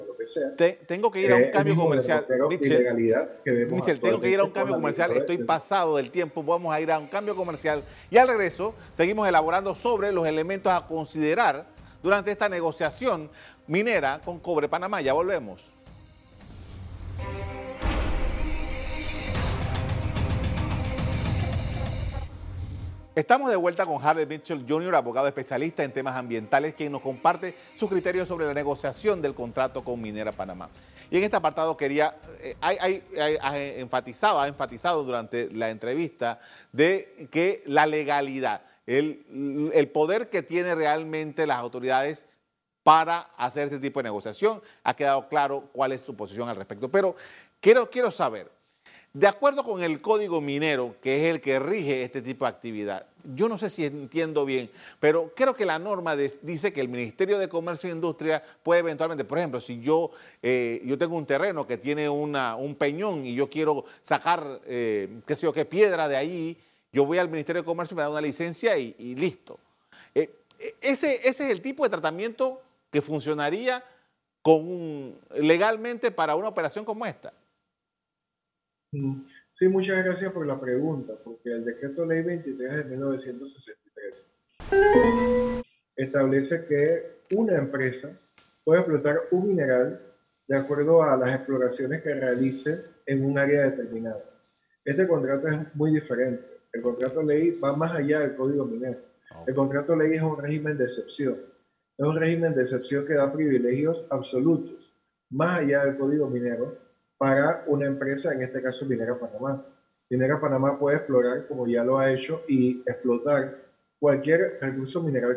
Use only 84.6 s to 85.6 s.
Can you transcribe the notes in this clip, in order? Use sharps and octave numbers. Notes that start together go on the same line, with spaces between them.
G4
G#4
B3 A#4
A#3 B4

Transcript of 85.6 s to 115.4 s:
establece que una empresa puede explotar un mineral de acuerdo a las exploraciones que realice en un área determinada. Este contrato es muy diferente. El contrato ley va más allá del código minero. El contrato ley es un régimen de excepción. Es un régimen de excepción que da privilegios absolutos, más allá del código minero, para una empresa, en este caso Minera Panamá. Minera Panamá puede explorar, como ya lo ha hecho, y explotar cualquier recurso mineral